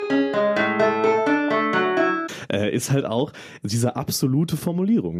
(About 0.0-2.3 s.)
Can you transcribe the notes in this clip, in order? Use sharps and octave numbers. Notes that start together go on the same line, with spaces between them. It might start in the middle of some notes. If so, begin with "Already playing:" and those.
Already playing: G#4
C#4
G#3
A2
A3
A4
D4
A3
F#3
E4